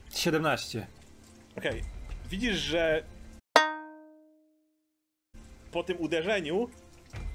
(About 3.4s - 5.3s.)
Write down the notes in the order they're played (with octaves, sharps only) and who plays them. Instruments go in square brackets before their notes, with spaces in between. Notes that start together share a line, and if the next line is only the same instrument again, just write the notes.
[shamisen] D#4